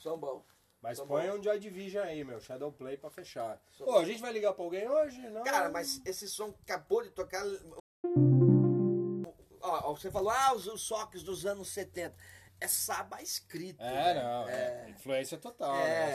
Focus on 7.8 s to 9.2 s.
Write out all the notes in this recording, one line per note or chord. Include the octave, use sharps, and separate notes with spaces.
F4
C3 D4
C4
F4
G3 D4
F4
G3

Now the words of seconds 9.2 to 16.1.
Ó, ó, você falou, ah, os, os soques dos anos 70. É saba escrito. É, né? não. É. Influência total, É, né?